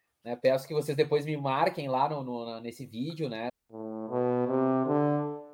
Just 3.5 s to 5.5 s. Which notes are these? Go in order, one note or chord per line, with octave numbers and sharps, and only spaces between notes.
A2
B2
C3
D3